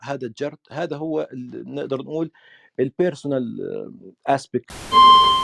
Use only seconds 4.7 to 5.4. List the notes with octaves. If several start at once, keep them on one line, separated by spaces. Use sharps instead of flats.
C6